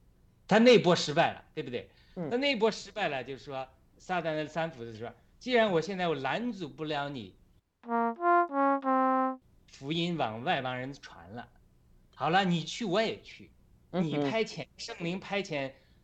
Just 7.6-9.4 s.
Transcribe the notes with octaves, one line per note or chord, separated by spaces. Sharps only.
A#3
F4
C#4
C4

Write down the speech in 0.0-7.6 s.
他那波失败了，对不对？嗯那那波失败了，就是说撒旦的三斧子说，既然我现在我拦阻不了你，